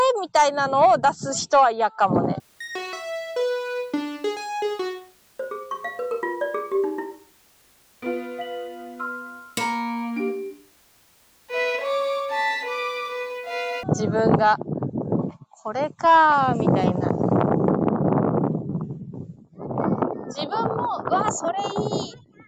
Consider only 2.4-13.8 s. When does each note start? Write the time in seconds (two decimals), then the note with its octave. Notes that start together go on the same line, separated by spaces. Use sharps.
2.60 A#6
2.75 F#4
2.93 E5
3.36 B4
3.93 D4
4.24 G#4
4.37 G#5
4.62 G#4
4.79 F#4
5.39 C5
5.51 G#4
5.71 C#6
5.84 F5
5.99 B4
6.11 A#4
6.23 F4
6.41 D5
6.54 G#4
6.72 G4
6.84 D#4
6.98 E4
8.02 B3 F4 D7
8.38 F5 B6 F#7
8.99 C6 E6 F6
9.57 A#3 A#5 B5 C#7
10.16 D4 G4 D7
11.50 B4 E5
11.81 C#5 D6
12.30 A5 B6
12.65 B4 D6
13.09 B4
13.46 B4 F5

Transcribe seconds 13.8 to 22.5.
自分が。これか、みたいな。自分も、うわ、それいい。